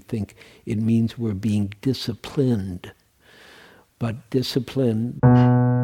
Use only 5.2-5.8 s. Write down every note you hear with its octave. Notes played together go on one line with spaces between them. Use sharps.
B2